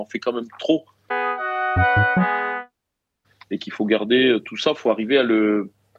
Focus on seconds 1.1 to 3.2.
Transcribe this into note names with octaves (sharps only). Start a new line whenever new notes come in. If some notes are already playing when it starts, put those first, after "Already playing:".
Already playing: B3 G#4
F#4 D#5 F#5
F#2 C#4 B4 D#5 F#5
G#2
F#3 G#3 B3 G#4